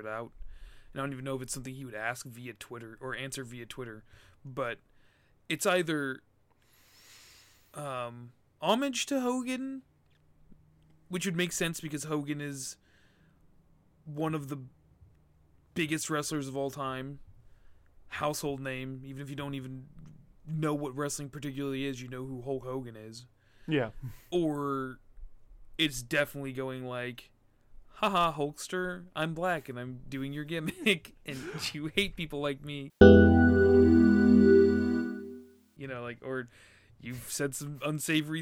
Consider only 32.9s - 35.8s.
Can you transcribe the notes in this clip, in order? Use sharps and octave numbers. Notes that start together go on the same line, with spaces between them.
F2 G#3 B3 E4 G4 F#6